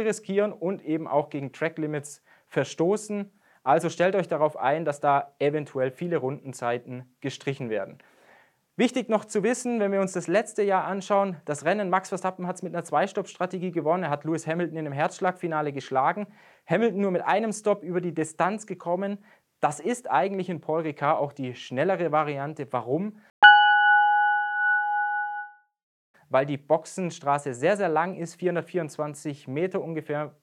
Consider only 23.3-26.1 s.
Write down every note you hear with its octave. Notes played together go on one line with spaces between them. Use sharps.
G#5 F#6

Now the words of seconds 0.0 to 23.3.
riskieren und eben auch gegen Tracklimits verstoßen. Also stellt euch darauf ein, dass da eventuell viele Rundenzeiten gestrichen werden. Wichtig noch zu wissen, wenn wir uns das letzte Jahr anschauen, das Rennen Max Verstappen hat es mit einer Zwei-Stopp-Strategie gewonnen. Er hat Lewis Hamilton in einem Herzschlagfinale geschlagen. Hamilton nur mit einem Stop über die Distanz gekommen. Das ist eigentlich in Paul Ricard auch die schnellere Variante. Warum?